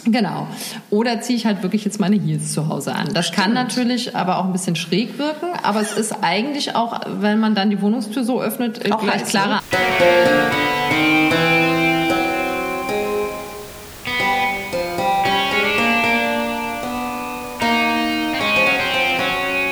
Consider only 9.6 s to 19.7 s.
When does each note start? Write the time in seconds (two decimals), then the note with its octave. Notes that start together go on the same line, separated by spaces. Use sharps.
9.72 F#3 B3
9.82 A#3
9.91 A3
10.00 F3 A#3
10.25 D3
10.52 D3 B3
10.91 D#3 C4
11.31 E3 C4
12.10 F#3
12.89 G#3
14.07 B3
14.20 G3
14.73 F3
14.98 G3
15.25 G3 C#4
15.51 G#3 C#4
15.65 D4
15.78 A#3
16.04 A#3
16.83 B3
17.61 A#3 D#4
18.34 C4
18.40 G#3 C#4
18.56 F3
18.67 F#3
18.80 C4
18.94 F3
19.19 F#3 C#4